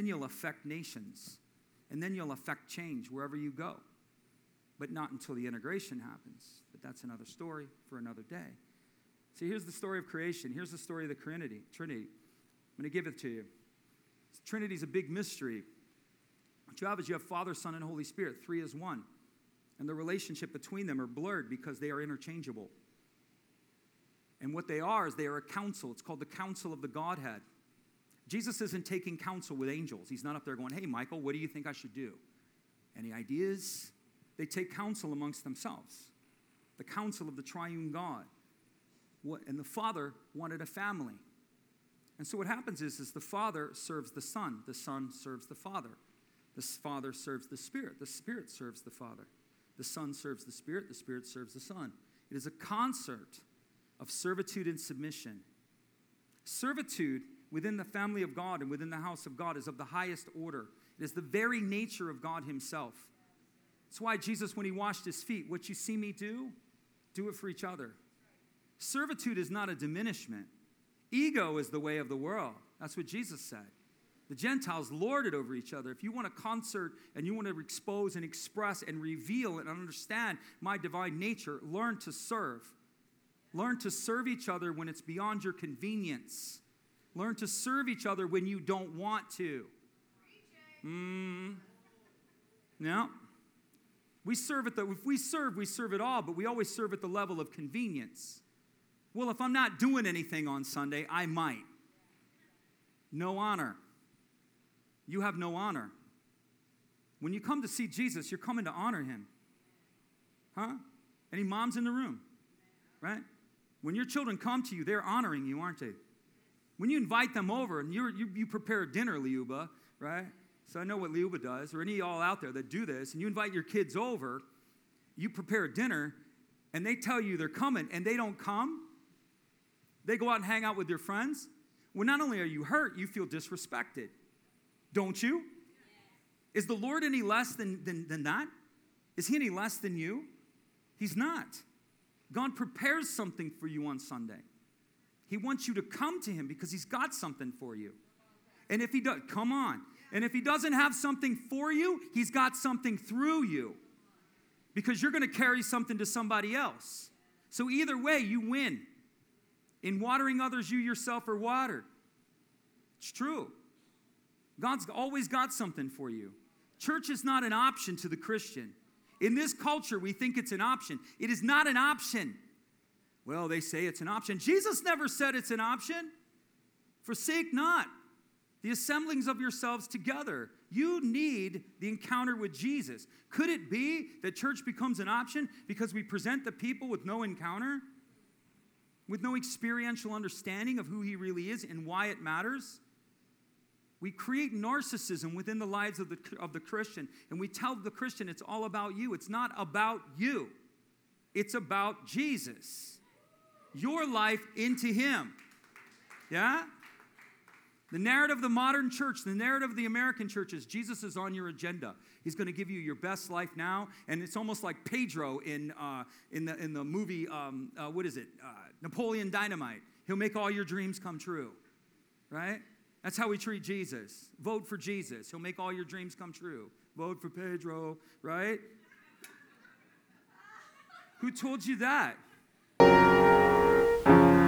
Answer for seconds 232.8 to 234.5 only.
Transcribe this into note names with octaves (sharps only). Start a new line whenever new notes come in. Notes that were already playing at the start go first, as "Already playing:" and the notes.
Already playing: F2 C#3 F#3 A#4
F#2 C#3 F3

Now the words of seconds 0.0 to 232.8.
you'll affect nations. And then you'll affect change wherever you go. But not until the integration happens. But that's another story for another day. See, here's the story of creation. Here's the story of the Trinity. Trinity. I'm going to give it to you. Trinity is a big mystery. What you have is you have Father, Son, and Holy Spirit. Three is one and the relationship between them are blurred because they are interchangeable. And what they are is they are a council. It's called the council of the Godhead. Jesus isn't taking counsel with angels. He's not up there going, hey, Michael, what do you think I should do? Any ideas? They take counsel amongst themselves. The council of the triune God. What, and the Father wanted a family. And so what happens is, is the Father serves the Son. The Son serves the Father. The Father serves the Spirit. The Spirit serves the Father. The Son serves the Spirit, the Spirit serves the Son. It is a concert of servitude and submission. Servitude within the family of God and within the house of God is of the highest order. It is the very nature of God Himself. That's why Jesus, when He washed His feet, what you see me do, do it for each other. Servitude is not a diminishment. Ego is the way of the world. That's what Jesus said. The Gentiles lord it over each other. If you want a concert and you want to expose and express and reveal and understand my divine nature, learn to serve. Learn to serve each other when it's beyond your convenience. Learn to serve each other when you don't want to. Mm. No. We serve at the, if we serve, we serve it all, but we always serve at the level of convenience. Well, if I'm not doing anything on Sunday, I might. No honor. You have no honor. When you come to see Jesus, you're coming to honor him. Huh? Any moms in the room? Right? When your children come to you, they're honoring you, aren't they? When you invite them over and you you, prepare dinner, Liuba, right? So I know what Liuba does, or any of y'all out there that do this, and you invite your kids over, you prepare dinner, and they tell you they're coming, and they don't come, they go out and hang out with their friends. Well, not only are you hurt, you feel disrespected. Don't you? Is the Lord any less than, than, than that? Is he any less than you? He's not. God prepares something for you on Sunday. He wants you to come to him because he's got something for you. And if he does, come on. And if he doesn't have something for you, he's got something through you because you're going to carry something to somebody else. So either way, you win. In watering others, you yourself are watered. It's true. God's always got something for you. Church is not an option to the Christian. In this culture, we think it's an option. It is not an option. Well, they say it's an option. Jesus never said it's an option. Forsake not the assemblings of yourselves together. You need the encounter with Jesus. Could it be that church becomes an option because we present the people with no encounter? with no experiential understanding of who he really is and why it matters. We create narcissism within the lives of the, of the Christian, and we tell the Christian it's all about you. It's not about you, it's about Jesus. Your life into him. Yeah? The narrative of the modern church, the narrative of the American church is Jesus is on your agenda. He's going to give you your best life now. And it's almost like Pedro in, uh, in, the, in the movie, um, uh, what is it? Uh, Napoleon Dynamite. He'll make all your dreams come true, right? That's how we treat Jesus. Vote for Jesus. He'll make all your dreams come true. Vote for Pedro, right? Who told you that?